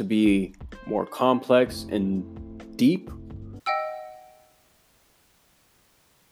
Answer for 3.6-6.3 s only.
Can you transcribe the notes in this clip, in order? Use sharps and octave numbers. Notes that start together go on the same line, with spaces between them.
D#5 F#5 G5 E6